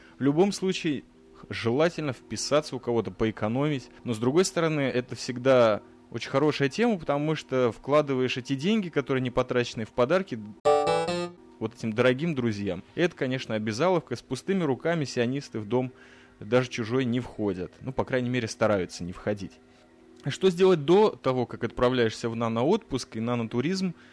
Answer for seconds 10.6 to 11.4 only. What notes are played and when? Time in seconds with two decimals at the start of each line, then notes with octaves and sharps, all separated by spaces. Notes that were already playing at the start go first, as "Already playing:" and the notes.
10.65 D3 A4 D5 G5 D6
10.87 E3
11.08 F3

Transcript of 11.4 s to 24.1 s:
вот этим дорогим друзьям. И это, конечно, обязаловка. С пустыми руками сионисты в дом даже чужой не входят. Ну, по крайней мере, стараются не входить. Что сделать до того, как отправляешься в нано-отпуск и нано-туризм,